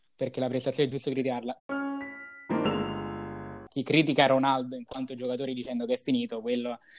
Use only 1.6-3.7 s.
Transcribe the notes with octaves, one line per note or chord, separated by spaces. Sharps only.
C#4 F6
B6
G2 D#3 A#3 C4 D4 D#4
G1 G#3 E6 F7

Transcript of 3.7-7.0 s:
Chi critica Ronaldo in quanto giocatore dicendo che è finito, quello